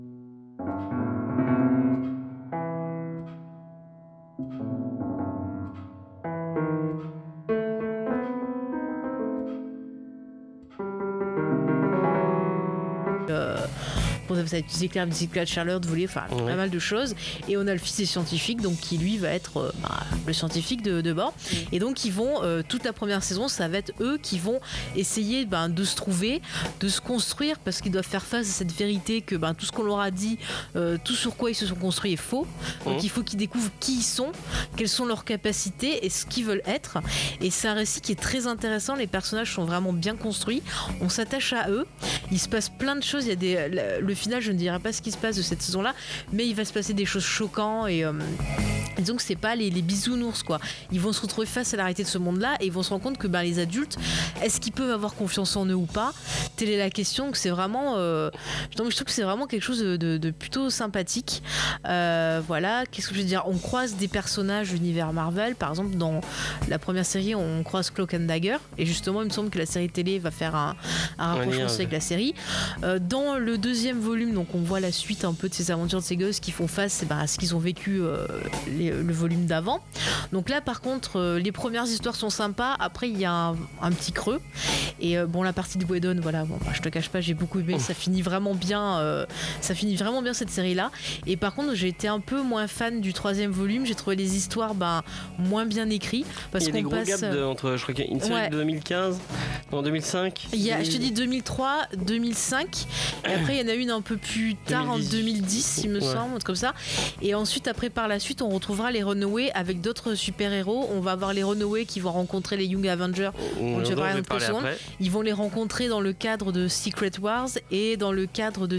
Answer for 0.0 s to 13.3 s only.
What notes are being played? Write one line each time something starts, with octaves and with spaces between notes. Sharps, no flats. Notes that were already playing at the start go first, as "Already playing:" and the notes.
Already playing: B2
F#2
G2
B2
A2
B2
C3
B2
C3
E3
C3
A2
B2
G2
F#2
G2
E3
D#3
A3
A3
C4
B3
C4
D#4
C4
C4
A3
G3
G3
G3
D#3
C3
D#3
G3
F#3
E3
F#3
G3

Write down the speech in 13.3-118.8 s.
Euh, comment ça des éclairs, des éclairs de chaleur, de voler, enfin Ouais. pas mal de choses. Et on a le fils des scientifiques, donc qui lui va être euh, bah, le scientifique de, de bord. Et donc ils vont, euh, toute la première saison, ça va être eux qui vont essayer ben, de se trouver, de se construire, parce qu'ils doivent faire face à cette vérité que ben, tout ce qu'on leur a dit, euh, tout sur quoi ils se sont construits est faux. Donc Mhm. il faut qu'ils découvrent qui ils sont, quelles sont leurs capacités et ce qu'ils veulent être. Et c'est un récit qui est très intéressant, les personnages sont vraiment bien construits, on s'attache à eux, il se passe plein de choses, il y a des, le, final, je ne dirai pas ce qui se passe de cette saison-là, mais il va se passer des choses choquantes et. euh, que c'est pas les, les bisounours quoi. Ils vont se retrouver face à la réalité de ce monde-là et ils vont se rendre compte que ben, les adultes, est-ce qu'ils peuvent avoir confiance en eux ou pas? Telle est la question. que C'est vraiment, euh, donc je trouve que c'est vraiment quelque chose de, plutôt sympathique. Euh, voilà. Qu'est-ce que je veux dire? On croise des personnages l'univers Marvel. Par exemple, dans la première série, on croise Cloak and Dagger et justement, il me semble que la série télé va faire un, un rapprochement avec la série. Euh, dans le deuxième volume, donc on voit la suite un peu de ces aventures de ces gosses qui font face eh ben, à ce qu'ils ont vécu euh, les- le volume d'avant. Donc là, par contre, euh, les premières histoires sont sympas. Après, il y a un, un petit creux. Et bon, la partie de Whedon, voilà, bon, bah, je te cache pas, j'ai beaucoup aimé. Ça finit vraiment bien. ça finit vraiment bien cette série-là. Et par contre, j'ai été un peu moins fan du troisième volume. J'ai trouvé les histoires ben, moins bien écrites parce Il y a des gros passe. gaps de- entre, je crois qu'il y a une série Ouais. de 2015, en 2005. Il y a, je te dis 2003, 2005, et après il y en a une un peu plus tard en 2010. 2010, il me Ouais. semble, comme ça. Et ensuite, après par la suite, on retrouvera les Runaways avec d'autres super-héros. On va avoir les Runaways qui vont rencontrer les Young Avengers. On, je vais après. Ils vont les rencontrer dans le cadre de Secret Wars et dans le cadre de